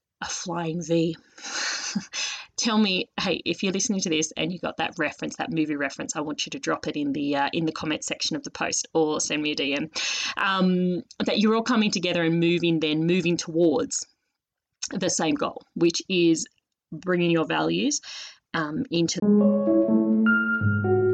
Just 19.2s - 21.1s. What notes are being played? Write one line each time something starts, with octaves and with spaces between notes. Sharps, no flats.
G#3
C#5
E4
A3
F6
G#2
F#4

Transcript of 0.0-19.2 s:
a flying V. Tell me, hey, if you're listening to this and you got that reference, that movie reference, I want you to drop it in the uh, in the comment section of the post or send me a DM. Um, that you're all coming together and moving, then moving towards the same goal, which is bringing your values um, into